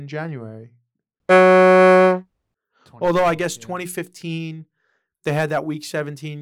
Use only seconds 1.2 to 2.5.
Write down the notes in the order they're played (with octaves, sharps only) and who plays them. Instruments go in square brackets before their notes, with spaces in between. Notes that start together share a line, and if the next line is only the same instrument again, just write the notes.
[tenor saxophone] F#3